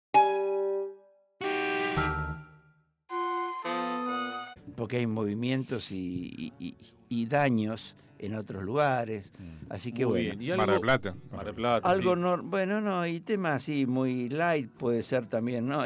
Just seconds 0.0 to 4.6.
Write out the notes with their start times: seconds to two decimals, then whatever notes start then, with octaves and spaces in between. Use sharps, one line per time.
0.14 G3 G#5
1.41 D#4 F#4 G4
1.97 D2 D#3 A5 E6 F6
3.11 F4 F#5 C6
3.65 F3 B3 A4 D#6
4.08 A#2 F#5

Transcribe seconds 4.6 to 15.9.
porque hay movimientos y, y daños en otros lugares. Mm. Así que bueno. Bien. Mar del Plata. Mar Plata. Algo no, bueno, no, y tema así muy light puede ser también, ¿no?